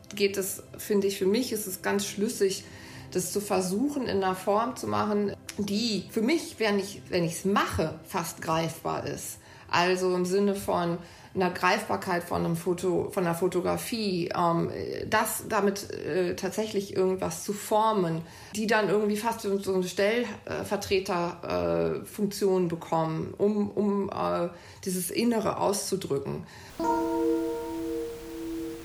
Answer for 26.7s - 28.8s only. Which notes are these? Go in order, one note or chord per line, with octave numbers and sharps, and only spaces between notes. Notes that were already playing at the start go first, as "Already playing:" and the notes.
E4 A#4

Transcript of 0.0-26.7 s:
geht es, finde ich, für mich ist es ganz schlüssig, das zu versuchen, in einer Form zu machen, die für mich, wenn ich es mache, fast greifbar ist. Also im Sinne von, einer Greifbarkeit von einem Foto, von einer Fotografie, ähm, das damit äh, tatsächlich irgendwas zu formen, die dann irgendwie fast so, so eine Stellvertreterfunktion äh, bekommen, um, um äh, dieses Innere auszudrücken.